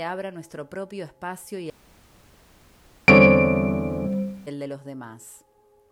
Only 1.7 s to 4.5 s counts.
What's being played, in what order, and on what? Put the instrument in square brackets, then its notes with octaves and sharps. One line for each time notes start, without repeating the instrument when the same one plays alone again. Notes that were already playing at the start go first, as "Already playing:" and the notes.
[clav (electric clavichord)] E2 D3 C#5 [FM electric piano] G3 [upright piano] C4 [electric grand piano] D7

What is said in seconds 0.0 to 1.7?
abra nuestro propio espacio y